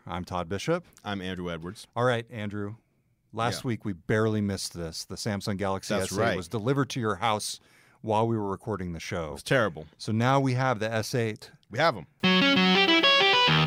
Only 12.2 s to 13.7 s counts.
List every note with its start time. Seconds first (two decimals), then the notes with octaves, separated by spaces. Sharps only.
12.24 F#3
12.42 C#4
12.56 F#3
12.75 G4
12.88 E4
13.04 C#5
13.20 G4
13.33 B4
13.48 D#2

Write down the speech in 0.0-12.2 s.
I'm Todd Bishop. I'm Andru Edwards. All right, Andru. Last Yeah. week we barely missed this. The Samsung Galaxy That's S8 right. was delivered to your house while we were recording the show. It's terrible. So now we have the S8 We have them.